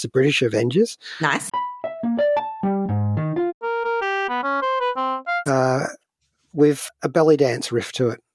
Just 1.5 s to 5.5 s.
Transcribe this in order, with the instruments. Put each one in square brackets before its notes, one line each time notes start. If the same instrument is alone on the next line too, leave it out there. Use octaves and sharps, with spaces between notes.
[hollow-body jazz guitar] B5
E5
A#3
D5
A5
G3
G#2
D#3
F4
[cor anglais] A#4
A#4
G4
B3
C#4
C5
B4
C4
F5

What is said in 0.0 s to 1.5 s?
the British Avengers, Nice.